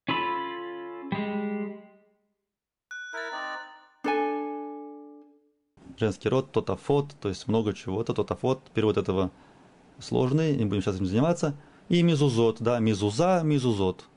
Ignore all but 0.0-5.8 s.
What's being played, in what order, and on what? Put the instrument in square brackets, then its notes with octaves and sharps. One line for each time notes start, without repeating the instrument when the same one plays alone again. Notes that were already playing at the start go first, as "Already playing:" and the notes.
[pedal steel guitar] C#4 F4 A4 B5
G3 G#3
[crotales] F#6
[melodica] E4 A#4 [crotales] F#6 A6
[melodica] C4 D#4 D5
[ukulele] D4 A4 G#5